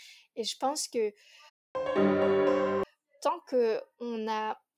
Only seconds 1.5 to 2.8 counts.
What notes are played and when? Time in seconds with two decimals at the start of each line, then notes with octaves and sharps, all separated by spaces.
1.75 C5
1.86 C#5
1.96 G2 G3 D#5
2.22 C#5
2.47 C5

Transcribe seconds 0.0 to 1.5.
Et je pense que